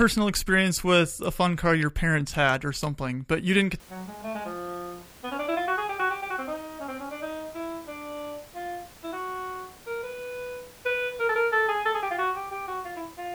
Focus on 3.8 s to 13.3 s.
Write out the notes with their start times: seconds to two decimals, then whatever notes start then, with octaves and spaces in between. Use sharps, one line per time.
3.90 F#3
4.07 G#3
4.23 A3
4.35 G#3
4.45 F3
5.23 B3
5.31 C#4
5.39 D4
5.48 E4
5.57 F4
5.67 F#4
5.78 G#4
5.89 G4
5.99 F#4
6.10 G4
6.22 G4
6.30 F#4
6.38 C4
6.48 D#4
6.80 C#4
6.88 C4
7.00 C#4
7.11 D4
7.22 D#4
7.55 E4
7.87 D4
8.55 F4
9.04 E4
9.13 F#4
9.87 A#4
10.03 B4
10.85 B4
11.20 A#4
11.29 A4
11.35 A#4
11.52 A4
11.68 G#4
11.85 A4
11.94 G#4
12.03 G4
12.11 F4
12.18 F#4
12.36 G4
12.51 G4
12.68 F#4
12.85 F4
12.96 E4
13.18 F4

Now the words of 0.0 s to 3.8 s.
personal experience with a fun car your parents had or something, but you didn't get